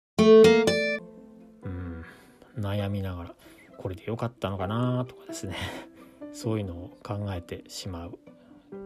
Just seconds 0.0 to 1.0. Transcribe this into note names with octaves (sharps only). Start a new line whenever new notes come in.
A3
A#3
D5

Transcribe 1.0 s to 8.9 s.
うん悩みながらこれで良かったのかなとかですねそういうのを考えてしまう